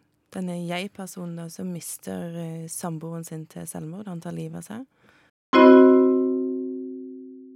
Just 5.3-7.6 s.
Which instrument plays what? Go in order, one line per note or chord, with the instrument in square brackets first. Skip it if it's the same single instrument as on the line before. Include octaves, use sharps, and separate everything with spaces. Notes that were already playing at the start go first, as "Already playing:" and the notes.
[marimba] C4 E4 F#4 C5 D#5 B5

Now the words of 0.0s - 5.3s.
denne jeg-personen da, som mister eh, samboeren sin til selvmord. Han tar livet av seg.